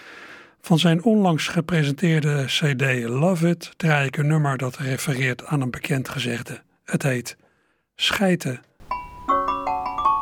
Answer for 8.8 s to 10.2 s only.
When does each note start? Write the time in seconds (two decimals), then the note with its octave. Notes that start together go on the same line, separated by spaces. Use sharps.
8.91 G#5 B5
9.28 C#4 F#4 C#5 C#6 E6
9.48 B5 D6
9.67 F#5 A5
9.86 G#5 B5
9.98 D6
10.05 A5 C#6